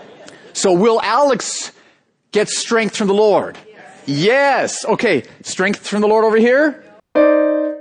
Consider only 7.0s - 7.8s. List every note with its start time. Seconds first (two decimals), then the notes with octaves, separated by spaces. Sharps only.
7.15 D#4 C5 D5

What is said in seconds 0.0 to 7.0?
So will Alex get strength from the Lord? Yes. Okay. Strength from the Lord over here?